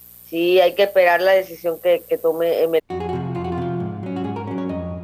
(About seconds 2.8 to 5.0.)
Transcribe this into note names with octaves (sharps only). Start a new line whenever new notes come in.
F2 F#4
G#4
F#4
C3 F3
F2 F4
F#4
F4
C3 F3
G#2
F#3 C#4
F#4
G#2 G#4
A#4
F#3 C#4
C#5
F2 D#5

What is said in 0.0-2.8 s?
Sí, hay que esperar la decisión que, tome MLB.